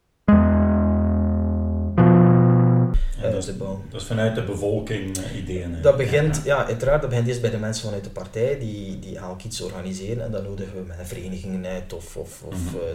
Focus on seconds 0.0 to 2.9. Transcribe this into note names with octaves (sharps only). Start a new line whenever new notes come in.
E2 G#3
B2 F3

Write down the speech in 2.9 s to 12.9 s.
uh, te bouwen. Dat is vanuit de bevolking uh, ideeën. Dat begint, ja, uiteraard, dat begint eerst bij de mensen vanuit de partij die, die elk iets organiseren en dan nodigen we met verenigingen uit of, of, of mm -hmm.